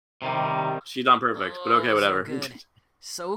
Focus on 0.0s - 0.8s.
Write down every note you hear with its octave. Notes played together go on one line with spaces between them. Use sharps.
C3 D#3 G3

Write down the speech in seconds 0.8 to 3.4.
She's not perfect. But okay, Oh, so whatever. good. So